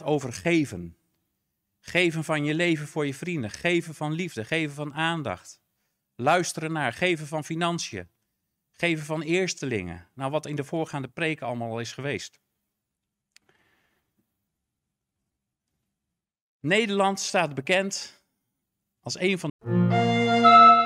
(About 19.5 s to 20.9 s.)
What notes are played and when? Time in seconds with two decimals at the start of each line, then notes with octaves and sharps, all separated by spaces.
19.63 A#2 F3
19.92 A#3 F5
20.44 E6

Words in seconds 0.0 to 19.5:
over geven. Geven van je leven voor je vrienden, geven van liefde, geven van aandacht. Luisteren naar, geven van financiën, geven van eerstelingen. Nou, wat in de voorgaande preken allemaal al is geweest. Nederland staat bekend als een van